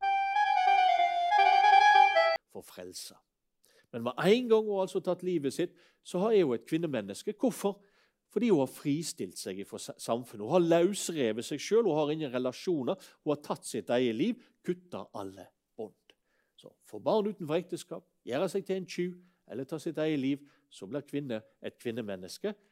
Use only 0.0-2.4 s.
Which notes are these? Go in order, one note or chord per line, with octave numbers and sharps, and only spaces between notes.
G5
G#5
G5
F#5
G5
F#5
F5
F5
G#5
G5
F#5
G5
G#5
G5
G#5
G5
E5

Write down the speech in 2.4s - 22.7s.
for frelse. Men med en gang hun altså tatt livet sitt, så er hun et kvinnemenneske. Hvorfor? Fordi hun har fristilt seg fra samfunnet. Hun har løsrevet seg sjøl, hun har ingen relasjoner. Hun har tatt sitt eget liv, kutta alle bånd. Så Få barn utenfor ekteskap, gjøre seg til en tjuv eller ta sitt eget liv, så blir kvinne et kvinnemenneske